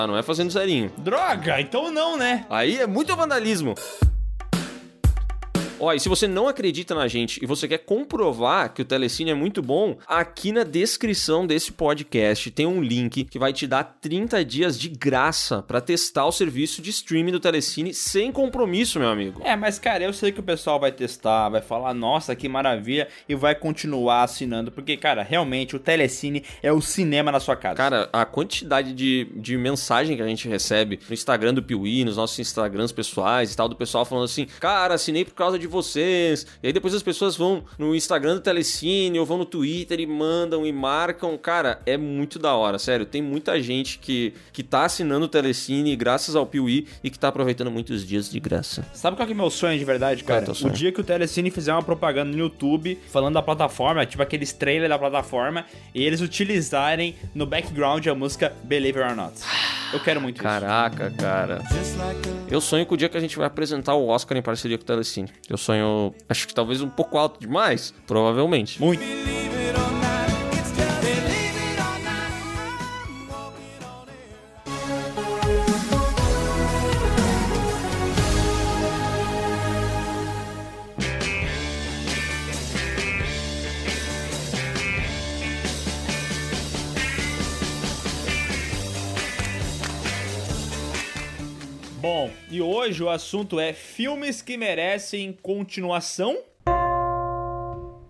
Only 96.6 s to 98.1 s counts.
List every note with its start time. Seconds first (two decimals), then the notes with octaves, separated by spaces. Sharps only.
96.66 A1 B2 F4 C#5 D#5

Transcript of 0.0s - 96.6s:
Não é fazendo zerinho. Droga, então não, né? Aí é muito vandalismo. Ó, e se você não acredita na gente e você quer comprovar que o Telecine é muito bom, aqui na descrição desse podcast tem um link que vai te dar 30 dias de graça pra testar o serviço de streaming do Telecine sem compromisso, meu amigo. É, mas cara, eu sei que o pessoal vai testar, vai falar, nossa, que maravilha, e vai continuar assinando, porque, cara, realmente o Telecine é o cinema na sua casa. Cara, a quantidade de, de mensagem que a gente recebe no Instagram do Piuí, nos nossos Instagrams pessoais e tal, do pessoal falando assim, cara, assinei por causa de vocês. E aí depois as pessoas vão no Instagram do Telecine ou vão no Twitter e mandam e marcam. Cara, é muito da hora, sério. Tem muita gente que, que tá assinando o Telecine graças ao Piuí e que tá aproveitando muitos dias de graça. Sabe qual que é meu sonho de verdade, é cara? o dia que o Telecine fizer uma propaganda no YouTube falando da plataforma, tipo aqueles trailers da plataforma, e eles utilizarem no background a música Believe It or Not. Eu quero muito isso. Caraca, cara. Eu sonho com o dia que a gente vai apresentar o Oscar em parceria com o Telecine. Eu sonho, acho que talvez um pouco alto demais, provavelmente. Muito. Bom, e hoje o assunto é filmes que merecem continuação.